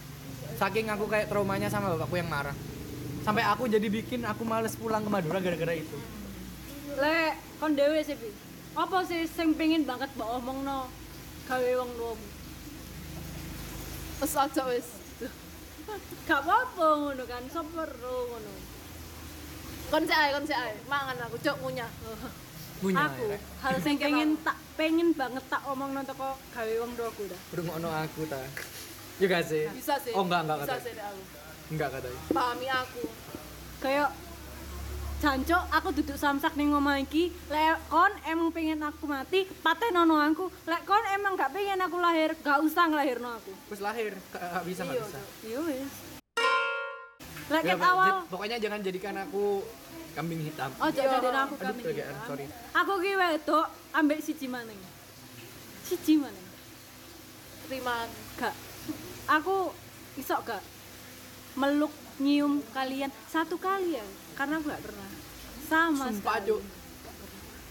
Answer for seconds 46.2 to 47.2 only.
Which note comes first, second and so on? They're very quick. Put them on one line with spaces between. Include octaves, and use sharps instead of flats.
A#4 C#5 C5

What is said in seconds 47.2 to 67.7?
Lek Ya, ket awal pokoknya jangan jadikan aku kambing hitam. oh jadi aku Aduh, kami kegean, sorry. aku ki wedok ambek siji maneng siji maneng terimaan gak. Aku iso gak? Meluk nyium kalian. Satu kali ya karena aku gak pernah sama Sumpah, Cuk.